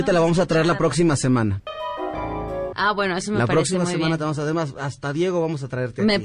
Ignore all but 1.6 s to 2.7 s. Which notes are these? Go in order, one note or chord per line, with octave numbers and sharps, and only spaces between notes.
D5 D#5
B5
C4 D#4 F#4 C5 D5 E5 F5
A1 E2 C#3 B5 D6
A#3 C#4
C#5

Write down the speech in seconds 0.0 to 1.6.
te la vamos a traer la próxima semana.